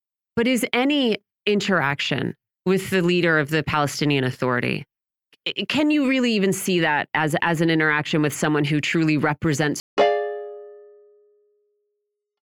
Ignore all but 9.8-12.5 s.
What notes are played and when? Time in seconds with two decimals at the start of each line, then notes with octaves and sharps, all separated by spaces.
9.98 G#4 D5 F5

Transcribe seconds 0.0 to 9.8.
But is any interaction with the leader of the Palestinian Authority, can you really even see that as, as an interaction with someone who truly represents